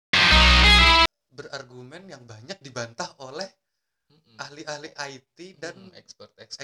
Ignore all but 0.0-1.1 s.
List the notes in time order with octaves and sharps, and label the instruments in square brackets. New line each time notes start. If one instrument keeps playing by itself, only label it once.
[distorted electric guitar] F#2 F3
[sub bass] B1 [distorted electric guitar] F#3 D#4
[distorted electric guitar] G#4
E4 E5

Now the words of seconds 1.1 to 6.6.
berargumen yang banyak dibantah oleh ahli-ahli IT dan Hmm, expert expert.